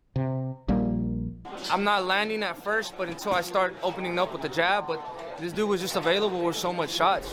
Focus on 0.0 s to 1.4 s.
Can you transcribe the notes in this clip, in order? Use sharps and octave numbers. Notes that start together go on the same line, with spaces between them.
C3
A#1 G3 A#3